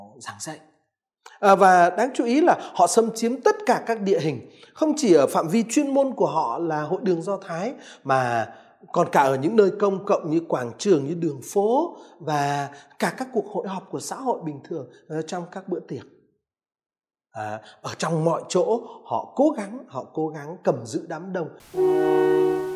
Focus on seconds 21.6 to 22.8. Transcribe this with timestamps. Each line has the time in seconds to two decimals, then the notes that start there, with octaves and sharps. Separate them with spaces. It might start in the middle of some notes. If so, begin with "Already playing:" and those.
21.75 D#3 F#4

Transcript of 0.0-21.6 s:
giảng dạy. À, và đáng chú ý là họ xâm chiếm tất cả các địa hình. Không chỉ ở phạm vi chuyên môn của họ là hội đường do thái mà còn cả ở những nơi công cộng như quảng trường như đường phố và cả các cuộc hội họp của xã hội bình thường ờ, trong các bữa tiệc à, ở trong mọi chỗ họ cố gắng họ cố gắng cầm giữ đám đông